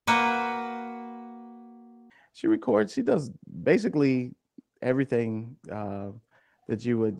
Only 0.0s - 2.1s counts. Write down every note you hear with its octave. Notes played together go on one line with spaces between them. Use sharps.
A#3 F#4 B4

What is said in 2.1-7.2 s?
she records. She does basically everything uh, that you would.